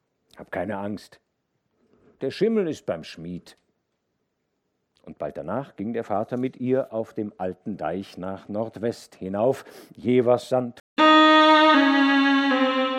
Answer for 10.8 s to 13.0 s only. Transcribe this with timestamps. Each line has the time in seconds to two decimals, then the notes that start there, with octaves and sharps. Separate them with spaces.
10.98 D#4
11.74 C#4
12.51 C4